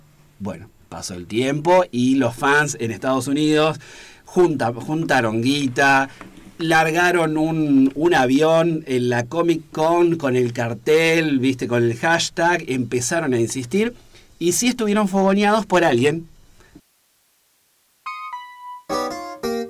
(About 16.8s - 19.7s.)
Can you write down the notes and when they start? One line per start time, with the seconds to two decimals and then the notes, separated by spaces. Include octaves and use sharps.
18.06 C6 D#6 C#7
18.33 B5
18.90 G3 B3 D#4 G4 C#5
19.11 F4
19.43 A#3 G4 A#4